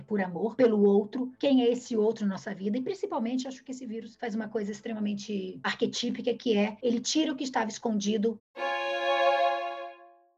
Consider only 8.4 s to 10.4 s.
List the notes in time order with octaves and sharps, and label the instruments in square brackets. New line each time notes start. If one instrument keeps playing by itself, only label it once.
[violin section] F4 C#5 G#5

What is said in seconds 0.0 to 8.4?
por amor, pelo outro, quem é esse outro na nossa vida, e principalmente acho que esse vírus faz uma coisa extremamente arquetípica, que é ele tira o que estava escondido